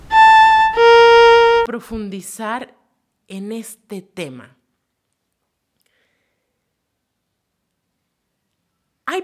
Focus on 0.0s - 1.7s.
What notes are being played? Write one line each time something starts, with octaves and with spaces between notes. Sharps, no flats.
A5
A#4